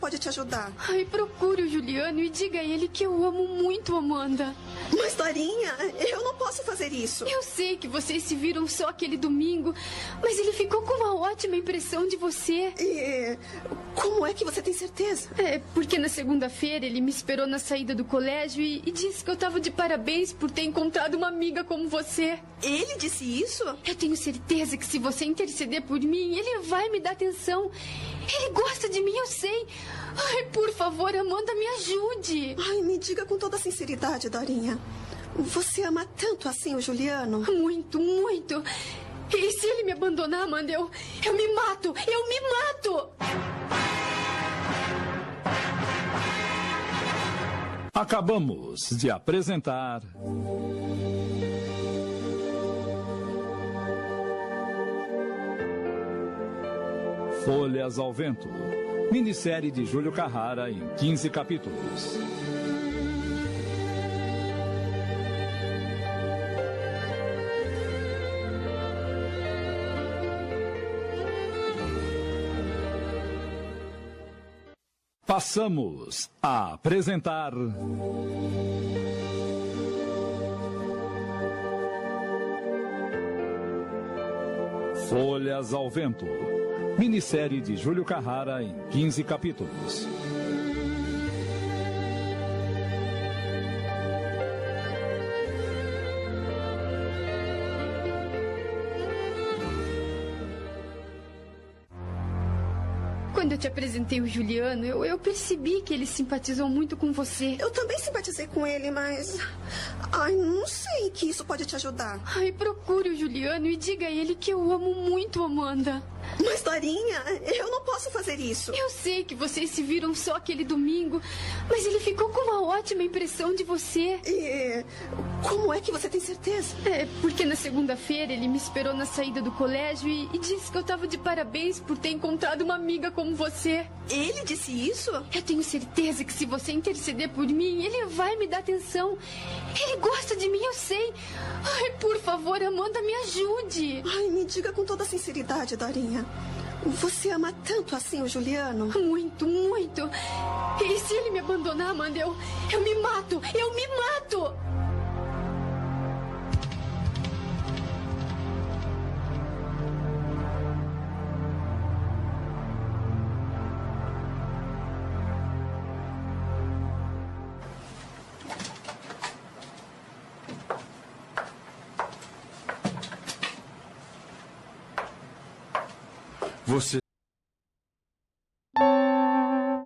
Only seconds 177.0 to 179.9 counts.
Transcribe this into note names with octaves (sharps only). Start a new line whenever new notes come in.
C4 C#5 A5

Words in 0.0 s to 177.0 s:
pode te ajudar. Ai, procure o Juliano e diga a ele que eu amo muito Amanda. Mas, Dorinha, eu não posso fazer isso. Eu sei que vocês se viram só aquele domingo, mas ele ficou com uma ótima impressão de você. E. Como é que você tem certeza? É, porque na segunda-feira ele me esperou na saída do colégio e, e disse que eu tava de parabéns por ter encontrado uma amiga como você. Ele disse isso? Eu tenho certeza que se você interceder por mim, ele vai me dar atenção. Ele gosta de mim, eu sei. Ai, por favor, Amanda, me ajude. Ai, me diga com toda sinceridade, Dorinha. Você ama tanto assim o Juliano? Muito, muito. E se ele me abandonar, Amanda, eu, eu me mato. Eu me mato. Acabamos de apresentar. Folhas ao Vento. Minissérie de Júlio Carrara em 15 capítulos. Passamos a apresentar. Folhas ao Vento. Minissérie de Júlio Carrara em 15 capítulos. Eu te apresentei o Juliano, eu, eu percebi que ele simpatizou muito com você. Eu também simpatizei com ele, mas. Ai, não sei que isso pode te ajudar. Ai, procure o Juliano e diga a ele que eu amo muito Amanda. Mas, Dorinha, eu não posso fazer isso. Eu sei que vocês se viram só aquele domingo, mas ele ficou com uma ótima impressão de você. E. Como é que você tem certeza? É, porque na segunda-feira ele me esperou na saída do colégio e, e disse que eu tava de parabéns por ter encontrado uma amiga como você. Ele disse isso? Eu tenho certeza que se você interceder por mim, ele vai me dar atenção. Ele gosta de mim, eu sei. Ai, por favor, Amanda, me ajude. Ai, me diga com toda sinceridade, Dorinha. Você ama tanto assim o Juliano? Muito, muito. E se ele me abandonar, Amanda, eu, eu me mato. Eu me mato. Você